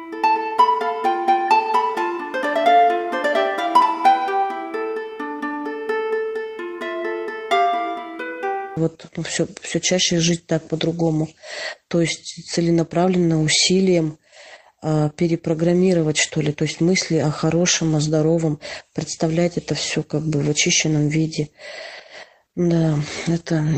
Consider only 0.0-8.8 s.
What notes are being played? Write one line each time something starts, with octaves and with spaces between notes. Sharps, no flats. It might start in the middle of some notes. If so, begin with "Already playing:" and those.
Already playing: E4
A4
A5
A4
A4 B5
A4 F5
F4 G5
F4 G5
A4 A5
A4 B5
F4 A5
D4
C5
D4 D5
E5
A4 F5
F4
D4 C5
D5
G4 E5
E4 F5
B5
E4 A5
B4 G5
G4
E4
A4
A4
D4
D4
A4
A4
A4
A4
F4
F4 E5
A4
A4
G4 F5
E4
E4
B4
G4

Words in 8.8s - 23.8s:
вот ну, все, все чаще жить так по-другому. То есть целенаправленно, усилием– перепрограммировать, что ли, то есть мысли о хорошем, о здоровом, представлять это все как бы в очищенном виде. Да, это